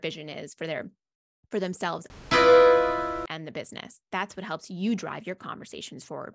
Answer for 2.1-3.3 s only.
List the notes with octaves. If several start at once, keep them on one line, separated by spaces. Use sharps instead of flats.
E4 F4 B4 D5 D#5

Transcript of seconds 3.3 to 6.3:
and the business. That's what helps you drive your conversations forward,